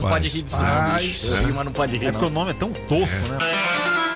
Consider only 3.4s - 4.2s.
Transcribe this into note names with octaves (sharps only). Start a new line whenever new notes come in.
E3
G3
F3
D4
F4
E4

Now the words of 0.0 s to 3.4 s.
não pode rir disso, não, Ah, bicho. é? Mas não pode rir, É não. porque o nome é tão tosco, né?